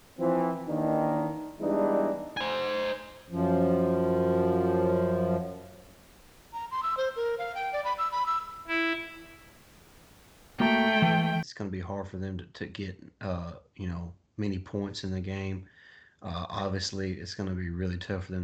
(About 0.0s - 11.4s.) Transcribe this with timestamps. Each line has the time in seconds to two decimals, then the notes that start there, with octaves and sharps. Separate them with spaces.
0.19 E3 F3 C4
0.68 D#2 D#3 E3 A#3 D4 D#4
1.60 E2 E3 G3 G#3 D4 D#4
2.37 C5 G#5
3.28 F#2 F3
6.53 A#5
6.71 C6
6.83 E6
6.97 C5
7.16 A#4
7.39 F5
7.55 G5
7.73 D5
7.84 B5
7.99 E6
8.12 B5
8.26 E6
8.67 E4
10.60 A3 A#3 F#4 G5 A#5
11.02 E3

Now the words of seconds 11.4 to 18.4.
it's going to be hard for them to, to get uh, you know many points in the game. Uh, obviously, it's going to be really tough for them